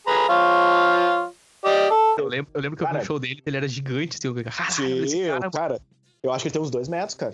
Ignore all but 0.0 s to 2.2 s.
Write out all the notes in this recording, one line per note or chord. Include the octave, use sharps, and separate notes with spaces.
G#4 B4 A#5
F3 F4 C#5
G4 D5 D#5
A4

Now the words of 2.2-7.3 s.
Eu lembro, eu lembro que cara, eu vi um show dele, ele era gigante, assim. Caralho, sim, cara, cara, eu acho que ele tem uns dois metros, cara.